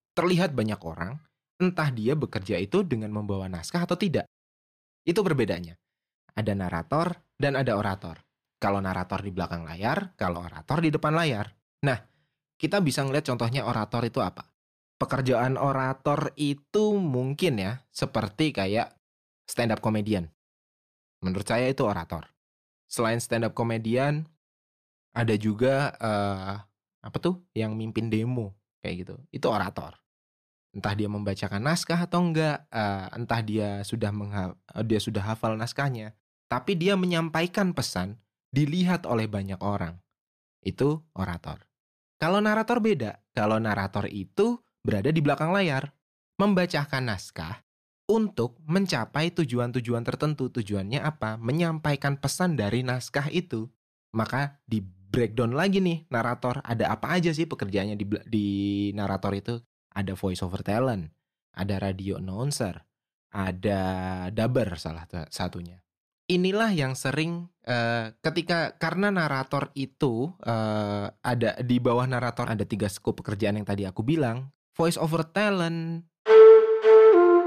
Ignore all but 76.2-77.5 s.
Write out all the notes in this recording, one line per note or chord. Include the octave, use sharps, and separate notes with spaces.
A4
A4
F4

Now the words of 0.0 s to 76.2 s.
terlihat banyak orang entah dia bekerja itu dengan membawa naskah atau tidak. Itu berbedanya. Ada narator dan ada orator. Kalau narator di belakang layar, kalau orator di depan layar. Nah, kita bisa ngeliat contohnya orator itu apa. Pekerjaan orator itu mungkin ya, seperti kayak stand up comedian. Menurut saya itu orator. Selain stand up comedian, ada juga uh, apa tuh yang mimpin demo kayak gitu. Itu orator entah dia membacakan naskah atau enggak, uh, entah dia sudah mengha uh, dia sudah hafal naskahnya, tapi dia menyampaikan pesan dilihat oleh banyak orang. Itu orator. Kalau narator beda. Kalau narator itu berada di belakang layar, membacakan naskah untuk mencapai tujuan-tujuan tertentu. Tujuannya apa? Menyampaikan pesan dari naskah itu. Maka di breakdown lagi nih narator ada apa aja sih pekerjaannya di di narator itu ada voice over talent, ada radio announcer, ada dubber salah satunya. Inilah yang sering uh, ketika karena narator itu uh, ada di bawah narator ada tiga skop pekerjaan yang tadi aku bilang, voice over talent,